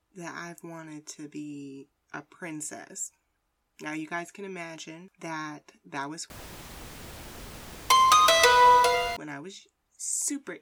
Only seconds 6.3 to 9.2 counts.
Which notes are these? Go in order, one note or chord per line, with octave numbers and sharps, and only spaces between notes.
C6
D#6
E5
B4
F5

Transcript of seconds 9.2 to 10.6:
when I was super